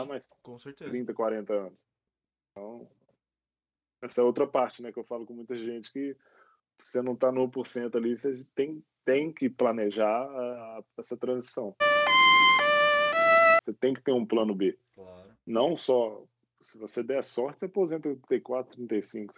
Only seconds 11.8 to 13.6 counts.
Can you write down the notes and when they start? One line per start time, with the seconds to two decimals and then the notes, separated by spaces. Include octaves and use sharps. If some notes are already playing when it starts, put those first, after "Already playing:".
Already playing: D5
12.10 C6
12.62 D5
13.17 E5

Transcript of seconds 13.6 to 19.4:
Você tem que ter um plano B. Claro. Não só se você der sorte, você aposenta em 34, 35.